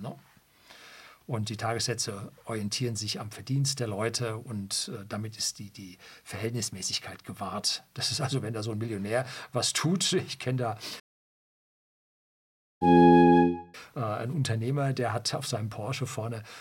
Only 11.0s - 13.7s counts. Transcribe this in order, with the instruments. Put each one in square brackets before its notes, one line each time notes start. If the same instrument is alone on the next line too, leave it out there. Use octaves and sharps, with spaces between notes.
[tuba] F2 [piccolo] G#5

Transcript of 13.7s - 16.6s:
äh, einen Unternehmer, der hat auf seinem Porsche vorne